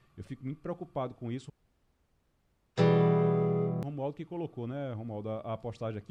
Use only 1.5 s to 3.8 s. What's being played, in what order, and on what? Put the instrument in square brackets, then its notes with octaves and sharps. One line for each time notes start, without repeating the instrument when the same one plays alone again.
[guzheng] B2 E3 G3 [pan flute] G#4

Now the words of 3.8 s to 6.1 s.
O Romualdo que colocou, né, Romualdo, a, a postagem aqui.